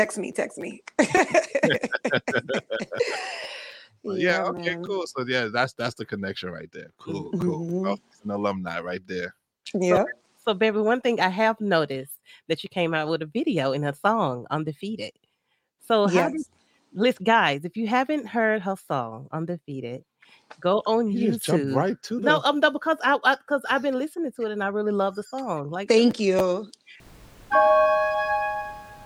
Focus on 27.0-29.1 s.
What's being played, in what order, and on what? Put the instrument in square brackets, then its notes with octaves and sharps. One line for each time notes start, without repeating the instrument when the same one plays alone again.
[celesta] D#5 C#6 G6 [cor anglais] G#5